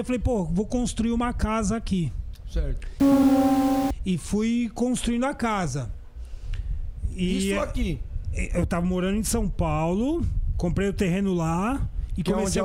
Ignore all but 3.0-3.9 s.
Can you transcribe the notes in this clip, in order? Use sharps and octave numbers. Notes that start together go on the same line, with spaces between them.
C#4
C4
C4